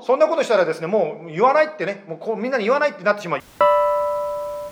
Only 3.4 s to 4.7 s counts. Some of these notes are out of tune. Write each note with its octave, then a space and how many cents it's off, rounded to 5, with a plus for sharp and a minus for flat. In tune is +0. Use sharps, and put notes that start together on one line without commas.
D5 +0 B5 +0 E6 +0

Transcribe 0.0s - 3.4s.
そんなことしたらですね、もう言わないってね、もうこうみんなに言わないってなってしまう。